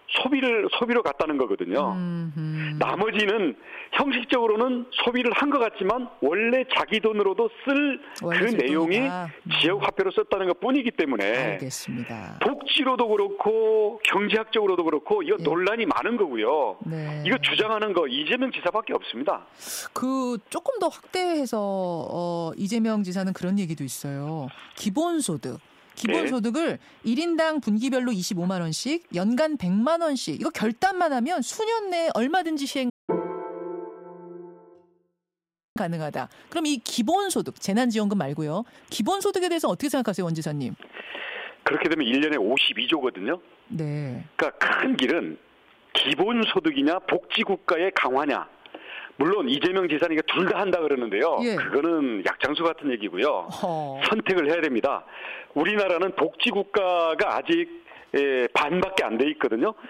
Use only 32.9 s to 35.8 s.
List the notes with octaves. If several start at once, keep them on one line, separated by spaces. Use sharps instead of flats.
F3 E4 F#4 A4 B4 C5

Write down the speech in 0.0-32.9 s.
소비를 소비로 갔다는 거거든요. 음흠. 나머지는 형식적으로는 소비를 한 것 같지만 원래 자기 돈으로도 쓸그쓸 내용이 돈이다. 음. 지역 화폐로 썼다는 것 뿐이기 때문에 알겠습니다. 복지로도 그렇고 경제학적으로 도 그렇고 이거 예. 논란이 많은 거고요. 네. 이거 주장하는 거 이재명 지사밖에 없습니다. 그 조금 더 확대해서 어 이재명 지사는 그런 얘기도 있어요. 기본소득. 기본소득을 1인당 분기별로 25만 원씩, 연간 100만 원씩 이거 결단만 하면 수년 내에 얼마든지 시행